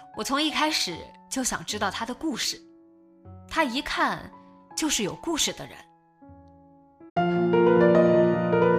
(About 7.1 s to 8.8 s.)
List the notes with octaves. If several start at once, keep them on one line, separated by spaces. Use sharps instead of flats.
F3 F5
A#2
A#2 A#4
B4
F3
D5
A#2 D#5
F3
F3
A#2 A#4
B4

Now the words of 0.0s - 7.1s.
我从一开始就想知道他的故事，他一看就是有故事的人。